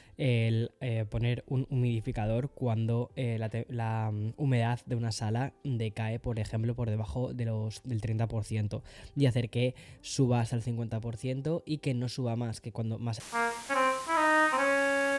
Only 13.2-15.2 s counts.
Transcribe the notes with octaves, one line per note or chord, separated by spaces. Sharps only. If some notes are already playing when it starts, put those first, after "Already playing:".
A#3
C#4
C4
E4
D#4
C4
C#4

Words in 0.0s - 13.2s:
el eh, poner un humidificador cuando eh, la, mm, humedad de una sala decae, por ejemplo, por debajo de los, del 30% y hacer que suba hasta el 50% y que no suba más, que cuando más